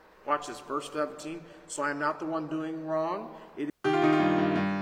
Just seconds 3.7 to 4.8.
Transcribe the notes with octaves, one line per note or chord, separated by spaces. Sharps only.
D#3 G4
F4
D#3 D#4
F4
G2
G2
G2